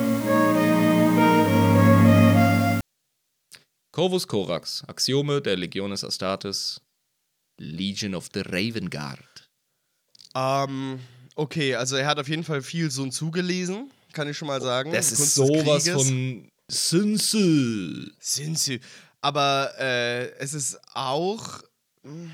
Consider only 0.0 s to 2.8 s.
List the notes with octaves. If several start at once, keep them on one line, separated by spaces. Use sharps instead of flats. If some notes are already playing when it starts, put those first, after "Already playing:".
Already playing: A#2 A#3 C#4
A#2 F3 G#3 D#4 C#5
D#5
A#4
G#2 F3 A#3 C#4 A#4
C#5
D#5
F5